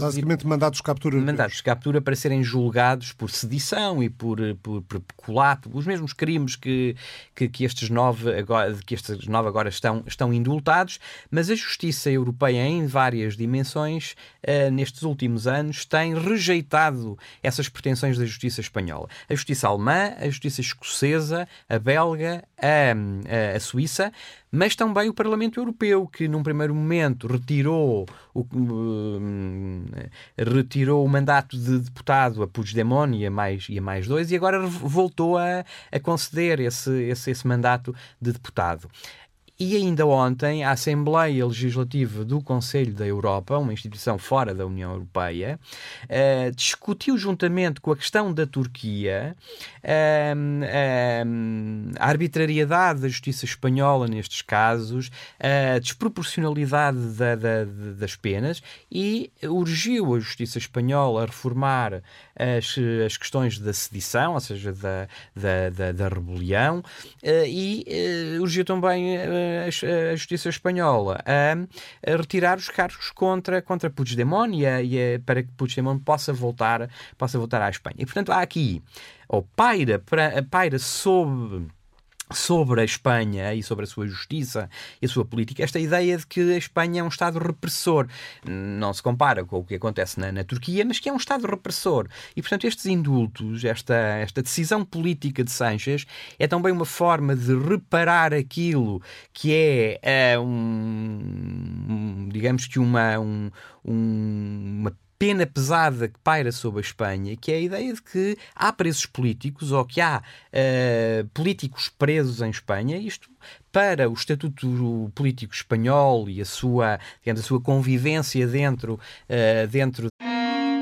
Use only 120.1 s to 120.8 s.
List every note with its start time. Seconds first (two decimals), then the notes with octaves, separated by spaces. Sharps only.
120.20 A#3 B3
120.46 C#4